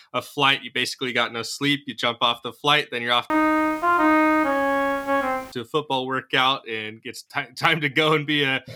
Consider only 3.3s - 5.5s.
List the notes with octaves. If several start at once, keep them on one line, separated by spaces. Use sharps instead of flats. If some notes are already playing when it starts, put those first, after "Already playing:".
Already playing: D#4
F4
D#4
C#4
C#4
C4